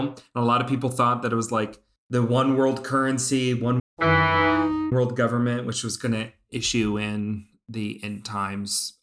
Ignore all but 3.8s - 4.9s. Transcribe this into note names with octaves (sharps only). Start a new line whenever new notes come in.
F#2 D#3 E3
D#4